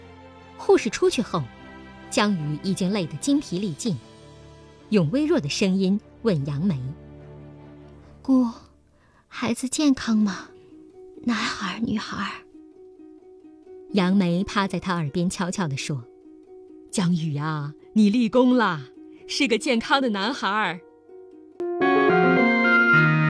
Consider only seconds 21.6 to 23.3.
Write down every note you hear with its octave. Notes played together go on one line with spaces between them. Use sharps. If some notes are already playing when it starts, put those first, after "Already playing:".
Already playing: F4
C#4 F#4
G#4
F3 F#4
C4
A#3 C5
F4
D#3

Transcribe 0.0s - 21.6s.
护士出去后，江宇已经累得精疲力尽，用微弱的声音问杨梅：“姑，孩子健康吗？男孩女孩？”杨梅趴在他耳边悄悄地说：“江宇啊，你立功了，是个健康的男孩儿。”